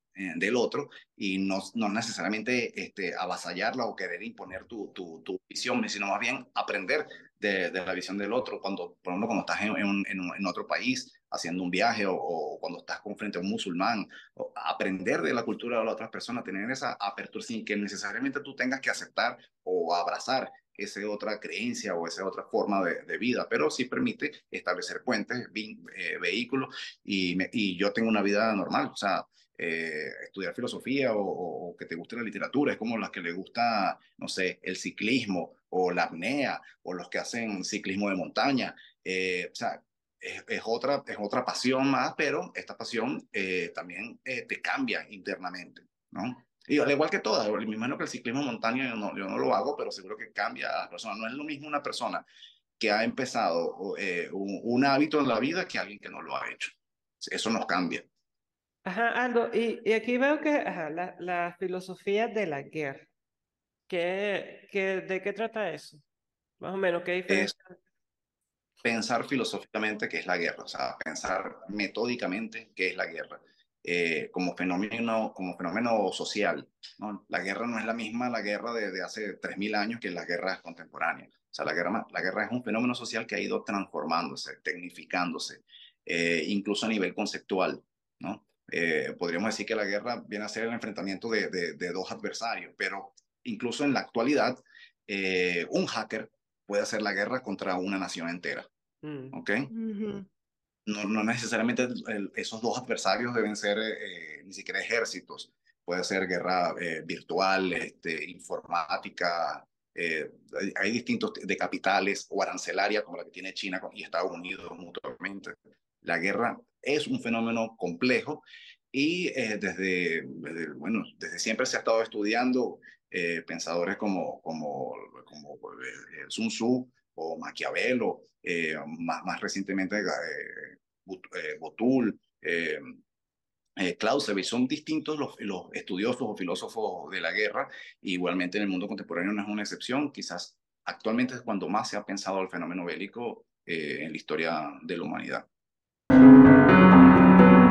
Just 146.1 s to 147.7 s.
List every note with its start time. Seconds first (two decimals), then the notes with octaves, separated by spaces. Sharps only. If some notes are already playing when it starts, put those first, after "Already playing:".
Already playing: G1 C4
146.22 C#3
146.45 G1
146.69 F#3
146.91 F2
147.16 F#3
147.39 F#3 B3